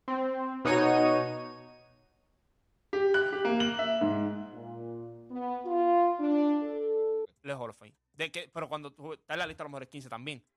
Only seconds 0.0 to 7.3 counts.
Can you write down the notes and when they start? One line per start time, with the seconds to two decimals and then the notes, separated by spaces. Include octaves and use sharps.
0.08 C4
0.65 B2 D#4 F#4 C#5 D#7
2.93 G4
3.14 F#6
3.32 G4
3.45 A#3
3.60 F#7
3.79 E5
4.01 G#2
4.53 A#2
5.31 B3
5.65 F4
6.19 D4
6.63 A4